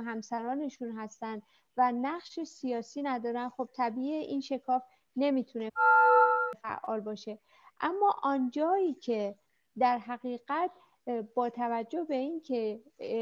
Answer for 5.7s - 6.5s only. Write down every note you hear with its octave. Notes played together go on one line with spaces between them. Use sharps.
B4 A5 E6 F6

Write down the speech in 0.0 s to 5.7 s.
و همسرانشون هستن و نقش سیاسی ندارن خب طبیعی این شکاف نمی‌تونه